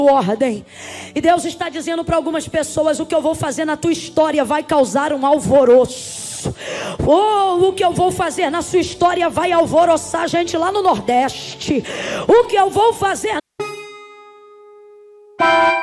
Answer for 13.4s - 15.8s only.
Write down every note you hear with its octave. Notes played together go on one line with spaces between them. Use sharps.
G#4
E4 F4 G5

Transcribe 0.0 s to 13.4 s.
ordem. E Deus está dizendo para algumas pessoas: o que eu vou fazer na tua história vai causar um alvoroço. Isso. Oh, o que eu vou fazer na sua história vai alvoroçar a gente lá no Nordeste. O que eu vou fazer